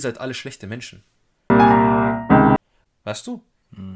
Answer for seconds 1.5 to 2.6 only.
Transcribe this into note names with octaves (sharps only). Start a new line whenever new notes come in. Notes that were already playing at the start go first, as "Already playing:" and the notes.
Already playing: C2 A#2 G3 A#3
G#5
A#5
C#2 C3 D#3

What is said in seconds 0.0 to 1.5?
seid alle schlechte Menschen.